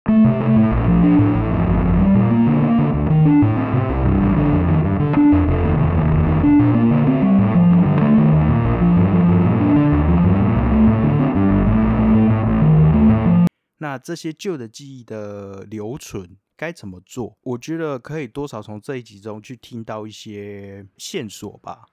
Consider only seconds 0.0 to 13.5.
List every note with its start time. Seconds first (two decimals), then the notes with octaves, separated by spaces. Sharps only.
0.08 A3
0.24 C3
0.40 A3
0.56 A2
0.71 A#1
0.88 F3
1.03 D4
1.19 A2
1.35 A1
1.51 F2
1.67 G1
1.83 F2
1.99 G3
2.15 A#2
2.30 A#3
2.47 D3
2.62 A#3
2.78 D3
2.94 D2
3.10 D#3
3.25 D4
3.42 A2
3.57 C4
3.73 C3
3.89 C2
4.05 G2
4.20 A1
4.37 D3
4.53 F2
4.68 D#3
4.84 G2
5.00 D3
5.17 D4
5.32 F2
5.48 F1
5.64 D#2
5.79 F1
5.95 D#2
6.12 F1
6.27 D#3
6.43 D4
6.59 A#2
6.74 A#3
6.91 D3
7.07 C4
7.22 G3
7.38 A2
7.55 F3
7.70 G2
7.86 D3
8.01 A3
8.18 D#3
8.33 D#2
8.49 A#2
8.65 A#1
8.81 F3
8.96 G2
9.13 F3
9.29 G2
9.45 A#2
9.61 D4
9.76 D3
9.92 D#2
10.08 F3
10.24 G2
10.40 A#2
10.56 C2
10.72 A3
10.87 A2
11.03 D3
11.19 C4
11.35 G2
11.51 G1
11.66 A2
11.83 A#1
11.99 A3
12.14 A2
12.30 A2
12.46 A1
12.62 D#3
12.78 D#2
12.94 A3
13.09 A2
13.26 F3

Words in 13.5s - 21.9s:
那这些旧的记忆的留存该怎么做？我觉得可以多少从这一集中去听到一些线索吧。